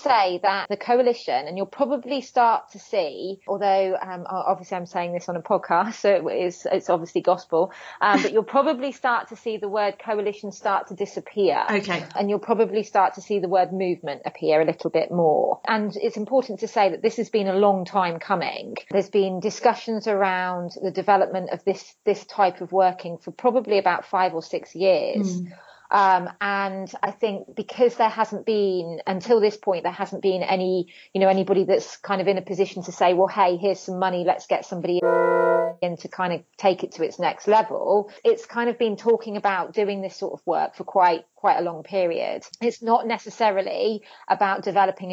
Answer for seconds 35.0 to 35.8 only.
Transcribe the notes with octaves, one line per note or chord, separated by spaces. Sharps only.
F3 A#4 B4 E5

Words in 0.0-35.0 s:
say that the coalition, and you'll probably start to see, although um, obviously I'm saying this on a podcast, so it's, it's obviously gospel, um, but you'll probably start to see the word coalition start to disappear. Okay. And you'll probably start to see the word movement appear a little bit more. And it's important to say that this has been a long time coming. There's been discussions around the development of this, this type of working for probably about five or six years. Mm. Um, and I think because there hasn't been until this point, there hasn't been any, you know, anybody that's kind of in a position to say, well, hey, here's some money. Let's get somebody